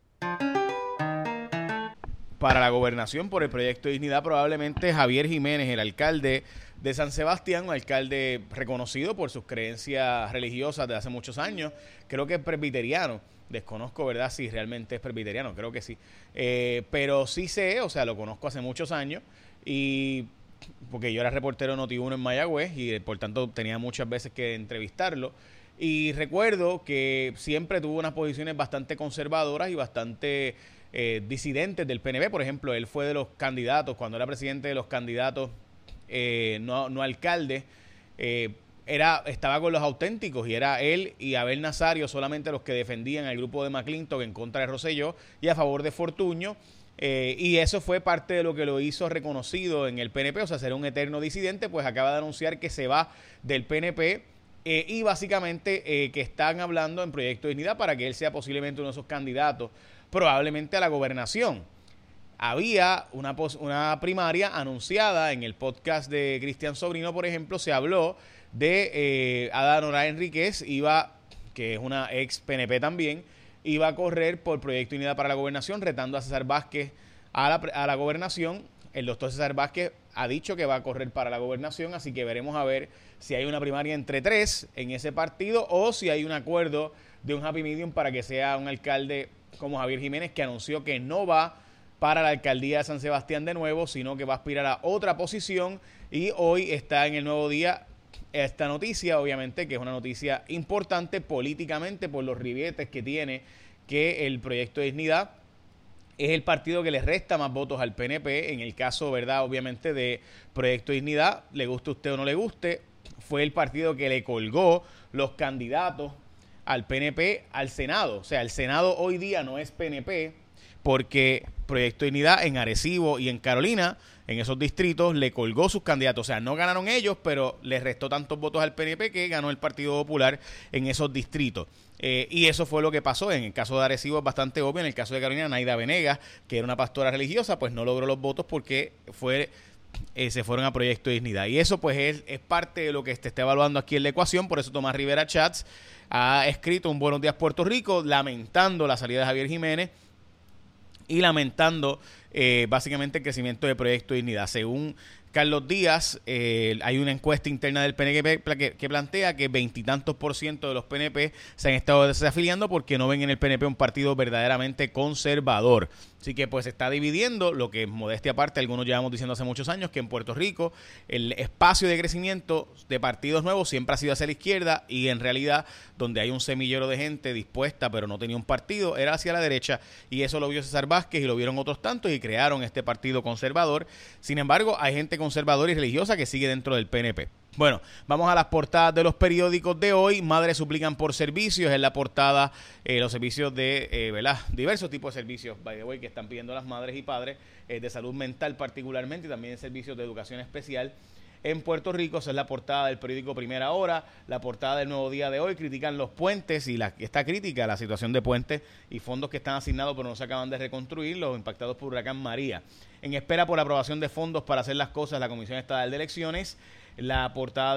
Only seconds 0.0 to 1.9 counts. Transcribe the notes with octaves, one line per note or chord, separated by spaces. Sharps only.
F3
C#4
G4
B4
D#3
A#3
E3
A3